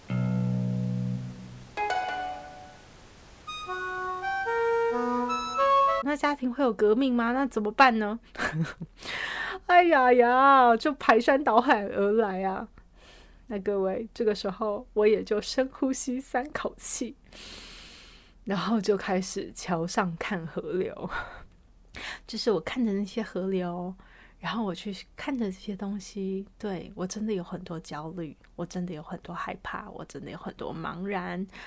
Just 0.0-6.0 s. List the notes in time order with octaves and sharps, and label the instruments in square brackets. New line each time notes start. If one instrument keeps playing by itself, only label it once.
[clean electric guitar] B1
[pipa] G#4
F#5
D4
[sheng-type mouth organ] D#6
F#4
G5
A#4
B3
E6
C#5
E5